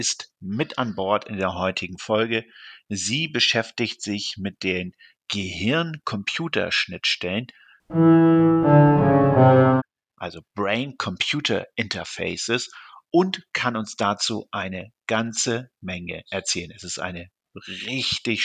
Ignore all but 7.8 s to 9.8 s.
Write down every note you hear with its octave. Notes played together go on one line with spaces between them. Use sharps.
E3
D3
C#3
C3